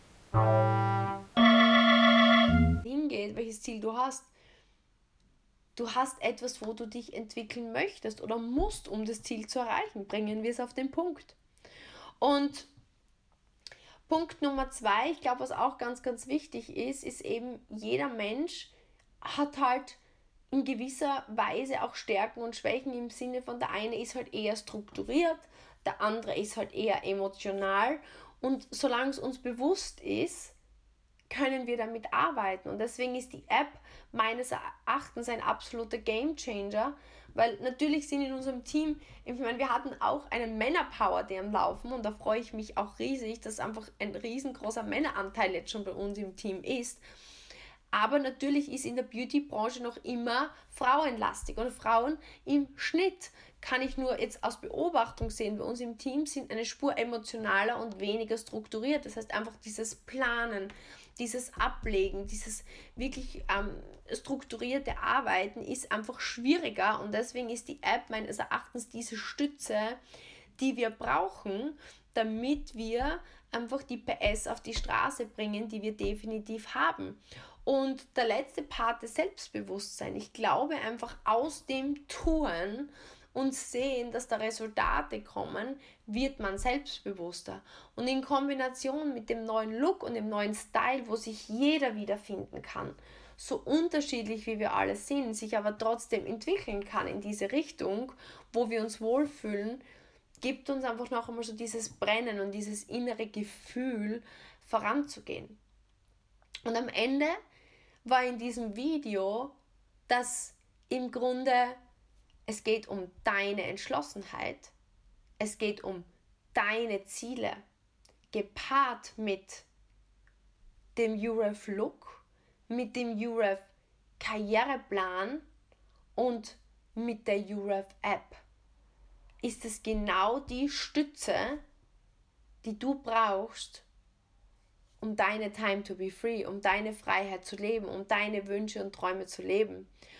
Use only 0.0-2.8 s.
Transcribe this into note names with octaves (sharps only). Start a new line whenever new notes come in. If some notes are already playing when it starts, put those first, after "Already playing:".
A2 G3
A#3 D5 E5 F5 C#6
E2